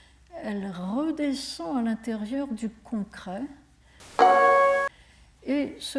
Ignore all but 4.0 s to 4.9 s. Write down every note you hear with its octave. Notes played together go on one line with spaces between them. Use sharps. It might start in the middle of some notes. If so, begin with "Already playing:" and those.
A#3 F#4 C#5 F#5